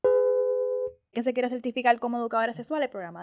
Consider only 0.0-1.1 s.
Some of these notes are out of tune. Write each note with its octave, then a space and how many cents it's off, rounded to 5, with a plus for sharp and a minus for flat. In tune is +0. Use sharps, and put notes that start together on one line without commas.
G#4 +0 B4 +35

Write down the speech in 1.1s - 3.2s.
que se quiere certificar como educadora sexual, el programa